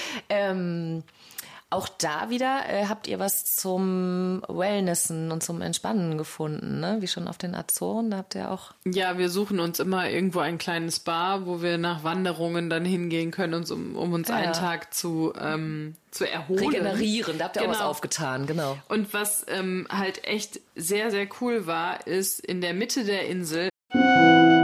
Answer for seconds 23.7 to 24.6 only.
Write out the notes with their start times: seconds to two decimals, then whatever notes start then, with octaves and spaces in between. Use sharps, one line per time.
23.94 C4 F#5
24.15 E3
24.35 E4